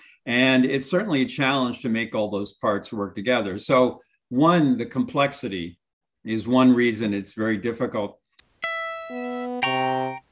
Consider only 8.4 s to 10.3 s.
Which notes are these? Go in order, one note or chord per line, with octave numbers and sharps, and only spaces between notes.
E5
B3
C3 G5 A#5 C#6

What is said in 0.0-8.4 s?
And it's certainly a challenge to make all those parts work together. So, one, the complexity is one reason it's very difficult.